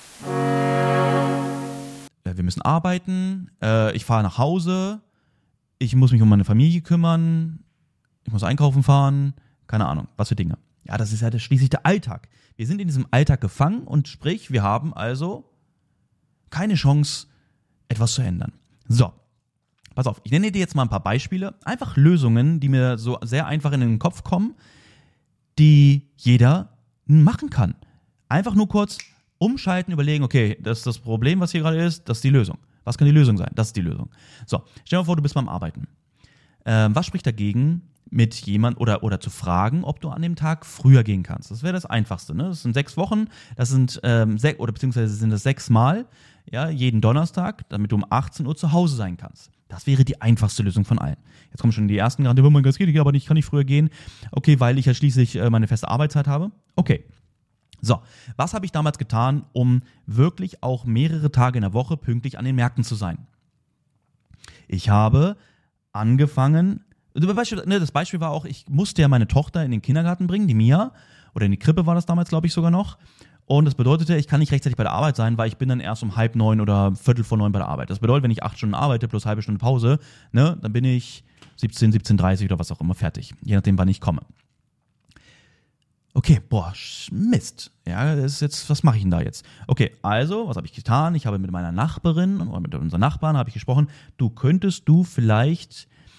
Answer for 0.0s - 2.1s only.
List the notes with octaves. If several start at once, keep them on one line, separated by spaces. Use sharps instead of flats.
C#3 F#3 A#3 C#4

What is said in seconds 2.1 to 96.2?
äh, wir müssen arbeiten, äh, ich fahre nach Hause, ich muss mich um meine Familie kümmern, ich muss einkaufen fahren, keine Ahnung, was für Dinge. Ja, das ist ja schließlich der Alltag. Wir sind in diesem Alltag gefangen und sprich, wir haben also keine Chance, etwas zu ändern. So, pass auf, ich nenne dir jetzt mal ein paar Beispiele, einfach Lösungen, die mir so sehr einfach in den Kopf kommen, die jeder machen kann. Einfach nur kurz umschalten, überlegen, okay, das ist das Problem, was hier gerade ist, das ist die Lösung. Was kann die Lösung sein? Das ist die Lösung. So, stell dir mal vor, du bist beim Arbeiten. Ähm, was spricht dagegen, mit jemand oder, oder zu fragen, ob du an dem Tag früher gehen kannst? Das wäre das Einfachste. Ne? Das sind sechs Wochen, das sind ähm, sechs, oder beziehungsweise sind das sechs Mal ja, jeden Donnerstag, damit du um 18 Uhr zu Hause sein kannst. Das wäre die einfachste Lösung von allen. Jetzt kommen schon die ersten gerade, oh mein Gott, das geht aber nicht, kann ich früher gehen. Okay, weil ich ja schließlich äh, meine feste Arbeitszeit habe. Okay. So, was habe ich damals getan, um wirklich auch mehrere Tage in der Woche pünktlich an den Märkten zu sein? Ich habe angefangen, ne, das Beispiel war auch, ich musste ja meine Tochter in den Kindergarten bringen, die Mia, oder in die Krippe war das damals, glaube ich, sogar noch. Und das bedeutete, ich kann nicht rechtzeitig bei der Arbeit sein, weil ich bin dann erst um halb neun oder viertel vor neun bei der Arbeit. Das bedeutet, wenn ich acht Stunden arbeite plus halbe Stunde Pause, ne, dann bin ich 17, 17.30 oder was auch immer fertig. Je nachdem, wann ich komme. Okay, boah, Mist. Ja, das ist jetzt, was mache ich denn da jetzt? Okay, also, was habe ich getan? Ich habe mit meiner Nachbarin oder mit unseren Nachbarn habe ich gesprochen, du könntest du vielleicht